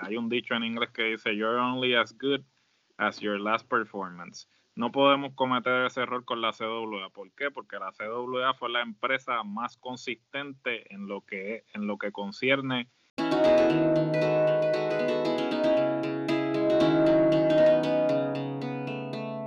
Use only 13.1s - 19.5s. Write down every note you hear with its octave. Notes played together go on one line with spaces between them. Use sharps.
E3 C#4 E4
D#4 F#4
B3 E4 G#4
F#4 A4
D#3
D#3
B4
G#3 F#4 A4
D#3
B4
G#3 F#4 A4
G#4 B4
B3
F#4 A4
B3 E4 G#4
C#4 E4
B3 D#4
C#4 E4
C#3
C#3
C#3 E4 G#4
G#3
F#4
D#3 C#4 E4
F#3
D#3 C#4
D#4
B3
D#4
B3 C#4
C#3
C#3
B3
A3
A3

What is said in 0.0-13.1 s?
Hay un dicho en inglés que dice, you're only as good as your last performance no podemos cometer ese error con la CWA. ¿Por qué? Porque la CWA fue la empresa más consistente en lo que, en lo que concierne